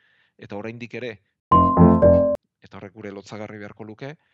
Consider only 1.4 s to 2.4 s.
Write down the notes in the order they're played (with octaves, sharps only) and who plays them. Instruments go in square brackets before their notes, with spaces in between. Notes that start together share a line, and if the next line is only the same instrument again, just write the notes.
[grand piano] F1 [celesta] C6
[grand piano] F2 F3 A3
[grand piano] F1 [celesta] D5